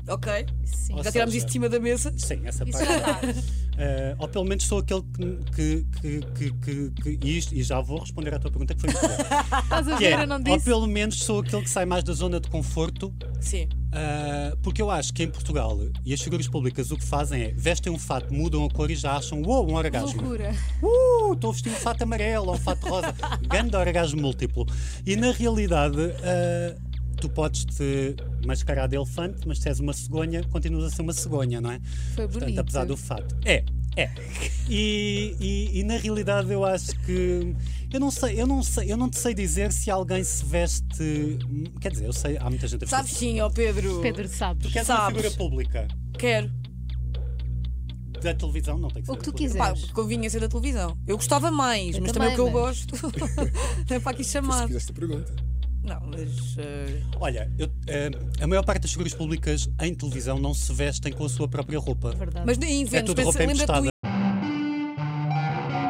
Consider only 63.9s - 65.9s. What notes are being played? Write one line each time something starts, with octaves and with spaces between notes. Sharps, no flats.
B1 G3
D4
D3
D#3 G5
C#2
C#4 F#5